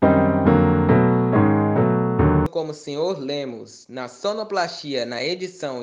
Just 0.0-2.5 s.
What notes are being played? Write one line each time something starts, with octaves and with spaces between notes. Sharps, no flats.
F#2 D#3 G3 C4 D#4
F2 D3 F#3 A#3
B2 F#3 A3
G#2 D#3 G#3 C#4
B2 F#3 A3
D#2 D3 F#3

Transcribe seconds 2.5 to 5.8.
como Senhor Lemos. Na sonoplastia, na edição